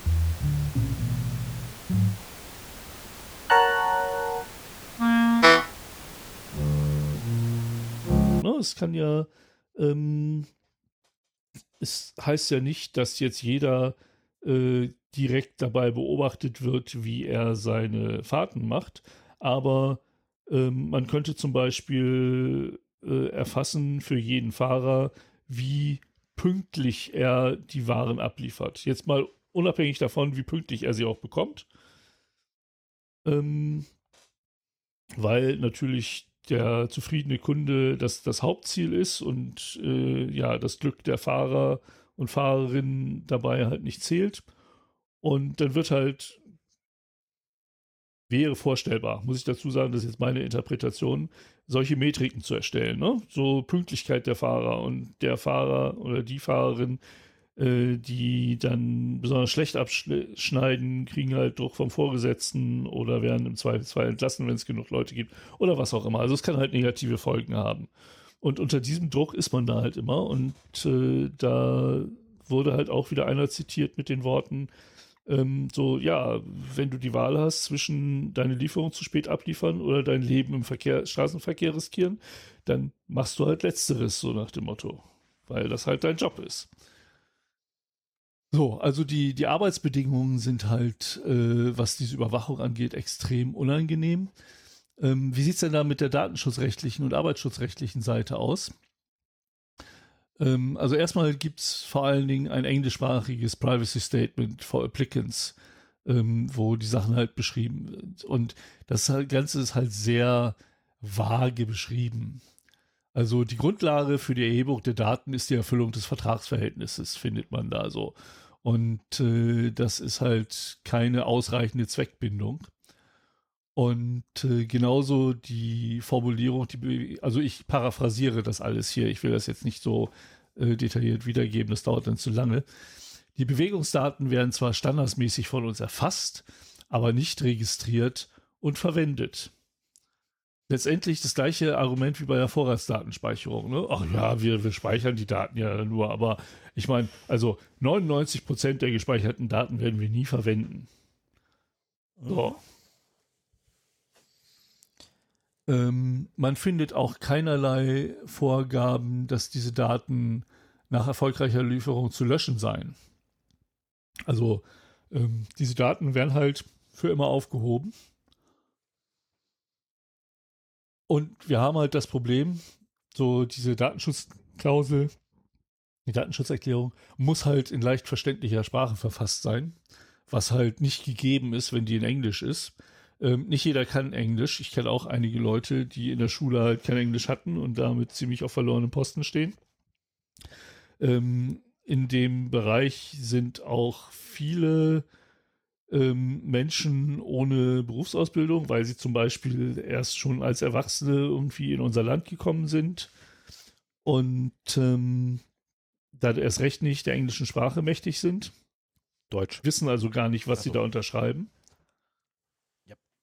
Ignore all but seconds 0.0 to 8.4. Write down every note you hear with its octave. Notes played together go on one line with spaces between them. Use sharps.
E2
D1 D3
A#1 A2 C3 C#4
A1 B2
G#2 F#3
A#4 C#5 F#5 A5 A#5 F#6
A#3
E3 B3 C#6
D2
A#2
C#2 F3